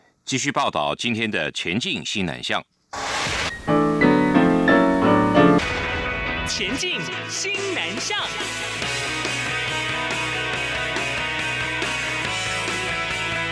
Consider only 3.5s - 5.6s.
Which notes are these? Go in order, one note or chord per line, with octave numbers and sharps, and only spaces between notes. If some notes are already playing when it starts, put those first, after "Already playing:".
Already playing: A#6
E3 A3 D4
D3 F#3 B3 B6
F3 A3 C4 D#4
F#3 A#3 C#4 E4 A6
A2 F#3 B3 D4
C#3 F3 A3 D4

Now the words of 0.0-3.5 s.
继续报道今天的前进新南向。